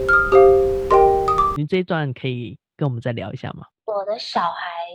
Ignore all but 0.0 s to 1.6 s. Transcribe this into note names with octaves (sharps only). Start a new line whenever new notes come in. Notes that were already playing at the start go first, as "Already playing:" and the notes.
Already playing: G4 C5
F6
D#6
G4 C5 F5 D#6
G4 A#4 D#5 G5 C6
D#6
D6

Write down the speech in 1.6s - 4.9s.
你这一段可以跟我们再聊一下吗？我的小孩，